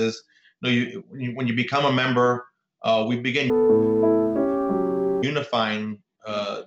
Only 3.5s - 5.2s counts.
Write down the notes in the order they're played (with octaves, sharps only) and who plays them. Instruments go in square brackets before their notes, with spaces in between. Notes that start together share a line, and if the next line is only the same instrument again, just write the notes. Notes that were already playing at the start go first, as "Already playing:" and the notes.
Already playing: [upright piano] B3 [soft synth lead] A4
[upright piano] A2
E4
[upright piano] C#4 [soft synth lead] G4
[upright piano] F#3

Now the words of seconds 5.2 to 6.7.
unifying uh,